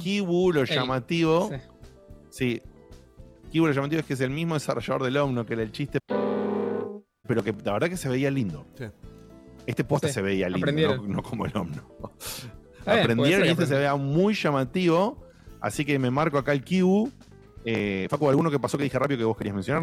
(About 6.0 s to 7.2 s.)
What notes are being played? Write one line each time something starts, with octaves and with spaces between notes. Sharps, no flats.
G#2 G#3 B3 C4 G4 A#4 B4 D5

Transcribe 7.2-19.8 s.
pero que la verdad que se veía lindo. Sí. Este posta Sí, se veía lindo, no, no como el Omno. Puede Aprendieron ser y este se veía muy llamativo. Así que me marco acá el Kibu. Eh, Facu, ¿alguno que pasó que dije rápido que vos querías mencionar?